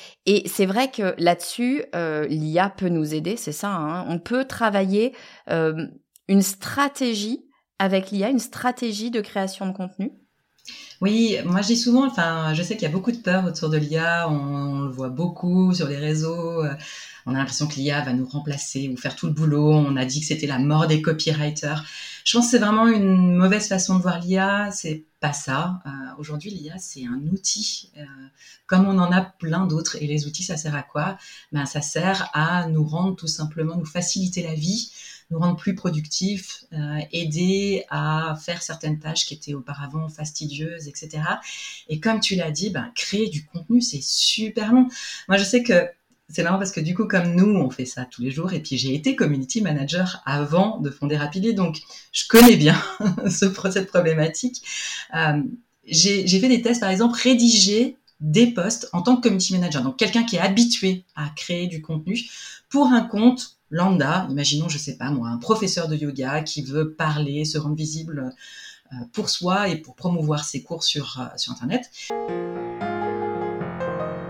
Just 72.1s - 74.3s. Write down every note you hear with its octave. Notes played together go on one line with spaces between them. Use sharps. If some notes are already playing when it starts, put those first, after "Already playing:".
Already playing: A#3 G#4
F3
A#1
G#2 F4
G#4
A#3
G#4
F3
G#4
F1
C5
D#3
D#5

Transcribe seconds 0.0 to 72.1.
Et c'est vrai que là-dessus, euh, l'IA peut nous aider. C'est ça. Hein. On peut travailler euh, une stratégie avec l'IA, une stratégie de création de contenu? Oui, moi je dis souvent, enfin, je sais qu'il y a beaucoup de peur autour de l'IA, on, le voit beaucoup sur les réseaux, euh, on a l'impression que l'IA va nous remplacer ou faire tout le boulot, on a dit que c'était la mort des copywriters. Je pense que c'est vraiment une mauvaise façon de voir l'IA, c'est pas ça. Euh, aujourd'hui, l'IA, c'est un outil, euh, comme on en a plein d'autres, et les outils, ça sert à quoi? Ben, Ça sert à nous rendre tout simplement, nous faciliter la vie, rendre plus productifs, euh, aider à faire certaines tâches qui étaient auparavant fastidieuses, etc. Et comme tu l'as dit, ben, créer du contenu, c'est super long. Moi, je sais que c'est marrant parce que du coup, comme nous, on fait ça tous les jours, et puis j'ai été community manager avant de fonder Rapidly, donc je connais bien ce, cette problématique. Euh, j'ai fait des tests, par exemple, rédiger des posts en tant que community manager, donc quelqu'un qui est habitué à créer du contenu pour un compte lambda, imaginons, je sais pas moi, un professeur de yoga qui veut parler, se rendre visible euh, pour soi et pour promouvoir ses cours sur, euh, Internet.